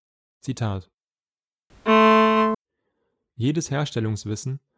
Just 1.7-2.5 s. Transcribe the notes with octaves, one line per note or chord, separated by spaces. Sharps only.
A3 C6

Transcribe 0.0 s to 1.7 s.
Zitat